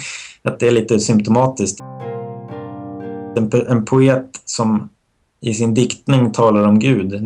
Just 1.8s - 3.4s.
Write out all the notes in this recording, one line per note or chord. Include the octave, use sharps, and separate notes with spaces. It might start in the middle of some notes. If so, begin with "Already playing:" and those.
Already playing: C3 G3 C4 G4
A#2 A#3 F4 A#4
G2 G3 D4 F4 A#4
G3 A#3 D4 G4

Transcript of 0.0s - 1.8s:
att det är lite symptomatiskt.